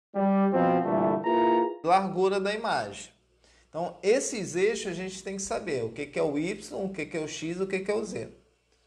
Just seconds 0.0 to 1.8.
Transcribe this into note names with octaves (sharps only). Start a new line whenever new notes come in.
G3
B2 F3 C4
G2 A#2 D3 E3 G3 A3
A#3 E4 F4 G#4 B4 A#5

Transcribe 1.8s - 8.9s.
largura da imagem. Então, esses eixos a gente tem que saber o que, é o Y, o que, é o X, o que, que é o Z.